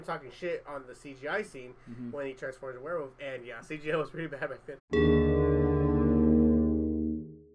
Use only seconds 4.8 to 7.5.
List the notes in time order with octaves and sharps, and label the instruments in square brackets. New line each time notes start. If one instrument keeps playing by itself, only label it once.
[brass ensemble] D#2 [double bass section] D3 [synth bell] G#4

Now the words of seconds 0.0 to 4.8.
talking shit on the CGI scene Mhm. when he transforms a werewolf, and yeah, CGI was pretty bad back then.